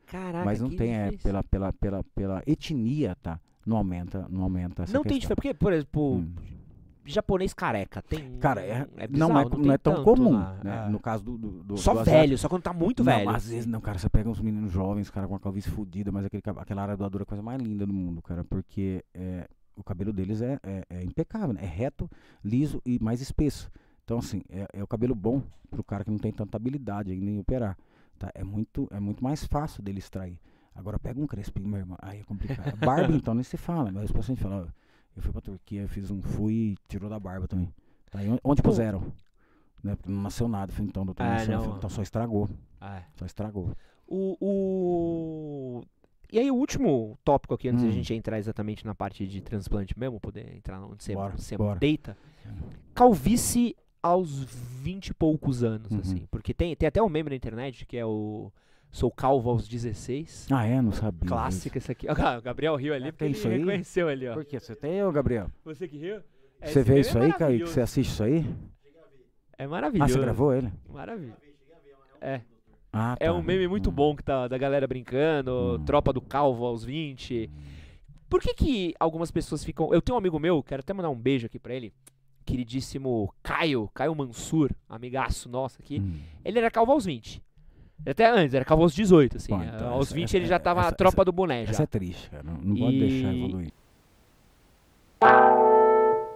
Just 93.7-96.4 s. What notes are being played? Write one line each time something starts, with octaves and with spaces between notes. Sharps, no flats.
B2 A3 G5
A4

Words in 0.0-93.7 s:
Caraca, Mas não tem, é, pela, pela, pela, pela etnia, tá? Não aumenta, não aumenta essa Não tem questão. diferença. Porque, por exemplo, Hum. Japonês careca tem. Cara, é, é não, bizarro, é, não, tem é tão comum, lá. né? É. No caso do, do, do Só do velho, só quando tá muito não, velho. às vezes não, cara, você pega uns meninos jovens, cara, com a calvície fodida, mas aquele, aquela área doadora é a coisa mais linda do mundo, cara, porque é, o cabelo deles é, é, é impecável, né? é reto, liso e mais espesso. Então, assim, é, é o cabelo bom pro cara que não tem tanta habilidade ainda em operar, tá? É muito, é muito mais fácil dele extrair. Agora pega um crespinho, meu irmão, aí é complicado. Barba, então, nem se fala, mas os pacientes falam, eu fui pra Turquia, fiz um, fui e tirou da barba também. Tá? On- onde Pô. puseram? Né? Porque não nasceu nada. Falei, então, doutor, Ah, não. falei, então só estragou. É. Só estragou. O, o- E aí, o último tópico aqui, antes da Hum. gente entrar exatamente na parte de transplante mesmo, poder entrar onde você, Bora, você bora. deita. Calvície aos 20 e poucos anos, Uhum. assim. Porque tem, tem até um meme na internet que é o Sou Calvo aos 16. Ah, é? Não sabia. Clássica essa aqui. Ah, o Gabriel riu ali É, porque ele isso aí? reconheceu ali, ó. Por quê? Você tem, ô Gabriel? Você que riu? É, Você vê isso é aí, Kaique? maravilhoso. Você assiste isso aí? É Ah, maravilhoso. você gravou ele? Maravilha. É. Ah, É tá. um meme muito Hum. bom que tá da galera brincando, Hum. tropa do calvo aos 20. Por que que algumas pessoas ficam... Eu tenho um amigo meu, quero até mandar um beijo aqui pra ele, queridíssimo Caio, Caio Mansur, amigaço nosso aqui. Hum. Ele era calvo aos 20. Até antes, era calvo aos 18, assim. Pô, então aos essa- 20 essa- ele já tava a essa- tropa do boné Essa já. é triste, cara. Não, não pode deixar evoluir.